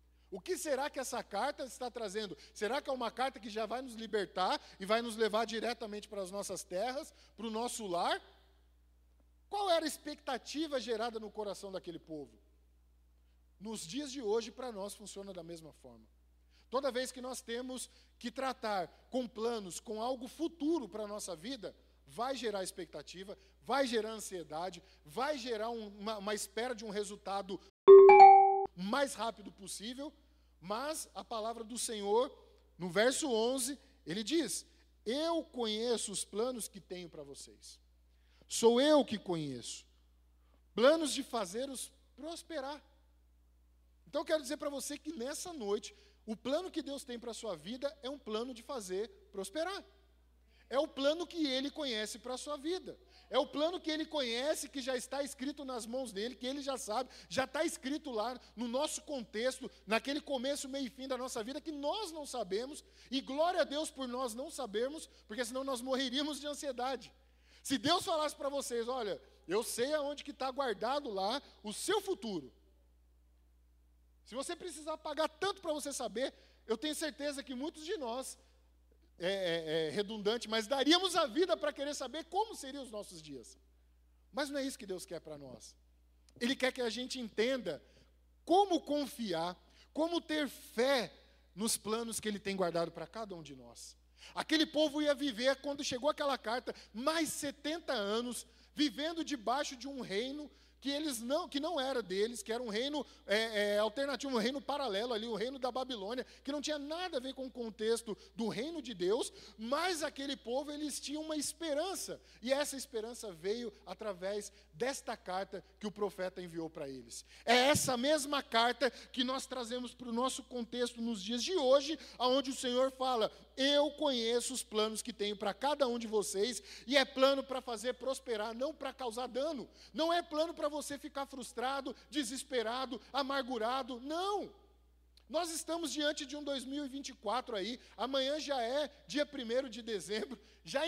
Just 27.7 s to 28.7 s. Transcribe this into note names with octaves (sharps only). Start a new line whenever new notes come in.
G4
G4
G#5
G5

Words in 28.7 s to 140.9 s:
mais rápido possível, Mas a palavra do Senhor, no verso 11, ele diz: Eu conheço os planos que tenho para vocês. Sou eu que conheço. Planos de fazê-los prosperar. Então eu quero dizer para você que nessa noite, o plano que Deus tem para a sua vida é um plano de fazer prosperar. É o plano que ele conhece para a sua vida. É o plano que ele conhece, que já está escrito nas mãos dele, que ele já sabe, já está escrito lá no nosso contexto, naquele começo, meio e fim da nossa vida, que nós não sabemos, e glória a Deus por nós não sabermos, porque senão nós morreríamos de ansiedade. Se Deus falasse para vocês, olha, eu sei aonde que está guardado lá o seu futuro. Se você precisar pagar tanto para você saber, eu tenho certeza que muitos de nós, é, é, é redundante, mas daríamos a vida para querer saber como seriam os nossos dias. Mas não é isso que Deus quer para nós. Ele quer que a gente entenda como confiar, como ter fé nos planos que Ele tem guardado para cada um de nós. Aquele povo ia viver, quando chegou aquela carta, mais 70 anos, vivendo debaixo de um reino que eles não, que não era deles, que era um reino é, é, alternativo, um reino paralelo ali, o reino da Babilônia, que não tinha nada a ver com o contexto do reino de Deus, mas aquele povo eles tinham uma esperança e essa esperança veio através desta carta que o profeta enviou para eles. É essa mesma carta que nós trazemos para o nosso contexto nos dias de hoje, aonde o Senhor fala: eu conheço os planos que tenho para cada um de vocês, e é plano para fazer prosperar, não para causar dano. Não é plano para você ficar frustrado, desesperado, amargurado. Não. Nós estamos diante de um 2024 aí, amanhã já é dia 1 de dezembro, já